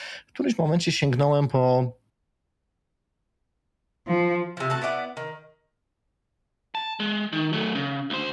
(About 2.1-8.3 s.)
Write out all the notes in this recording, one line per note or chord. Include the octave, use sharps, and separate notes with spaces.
F3
C3 F3
A3 F#4 A5
B3 E4 D5 F#5
D#3
A5
G#3
D#3
F#3 A3
C#3
D2 C5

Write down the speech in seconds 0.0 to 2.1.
W którymś momencie sięgnąłem po